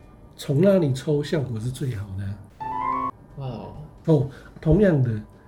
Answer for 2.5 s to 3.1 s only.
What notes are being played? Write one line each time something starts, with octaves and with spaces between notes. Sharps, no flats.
C2 A5
B5
C3 C6
C#6